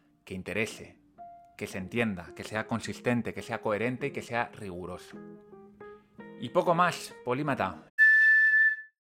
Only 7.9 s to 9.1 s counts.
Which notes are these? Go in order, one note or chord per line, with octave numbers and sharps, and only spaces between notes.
A6